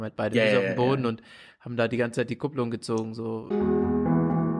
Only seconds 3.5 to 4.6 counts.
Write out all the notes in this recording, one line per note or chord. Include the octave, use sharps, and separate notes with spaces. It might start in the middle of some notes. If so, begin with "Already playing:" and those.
Already playing: G#3 F#4
E2
E2
E3
E3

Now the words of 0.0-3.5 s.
halt beide Ja, Füße auf dem Boden ja. und haben da die ganze Zeit die Kupplung gezogen, so